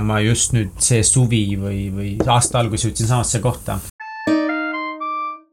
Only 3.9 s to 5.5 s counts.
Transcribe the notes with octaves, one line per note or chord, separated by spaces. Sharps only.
A5
D#4 D5
F5
C6
D6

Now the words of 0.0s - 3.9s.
ma just nüüd see suvi või, või aasta alguses jõudsin samasse kohta,